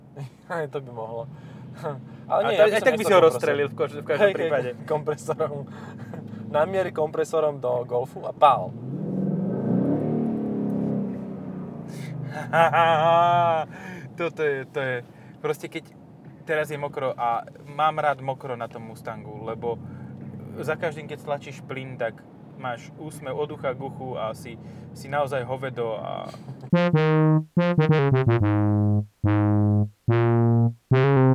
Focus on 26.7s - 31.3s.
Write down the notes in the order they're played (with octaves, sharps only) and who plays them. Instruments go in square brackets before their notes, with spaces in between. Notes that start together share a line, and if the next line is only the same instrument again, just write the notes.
[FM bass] F3
D#3
F3
D#3
D#3
C#3
C3
A#2
G#2
G#2
A#2
C3
C#3
C3